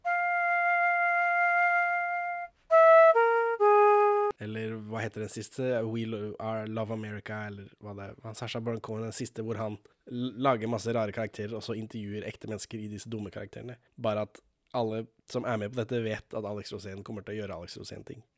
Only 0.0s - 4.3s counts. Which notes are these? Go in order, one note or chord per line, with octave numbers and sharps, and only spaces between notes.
F5
E5
A#4
G#4